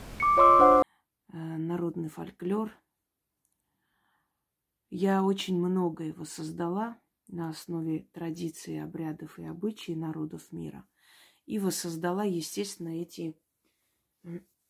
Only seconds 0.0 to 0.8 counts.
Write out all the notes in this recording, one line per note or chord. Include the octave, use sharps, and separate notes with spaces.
D6 C#7
F4 C#5 D#5 C6 D6 E6
D4 C5 F#5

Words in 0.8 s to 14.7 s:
э, народный фольклор, я очень многое его создала на основе традиций, обрядов и обычаев народов мира. И воссоздала, естественно, эти